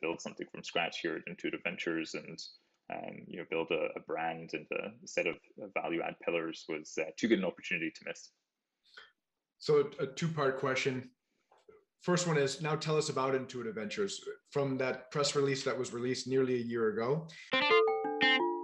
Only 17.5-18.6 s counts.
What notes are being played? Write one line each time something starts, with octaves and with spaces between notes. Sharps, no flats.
C4 C5
D4
F4 A4
G5
D4
C4 D4
F4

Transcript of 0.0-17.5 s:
build something from scratch here at Intuitive Ventures and um, you know build a, a, brand and a set of value add pillars was uh, too good an opportunity to miss. So a two-part question. First one is now tell us about Intuitive Ventures from that press release that was released nearly a year ago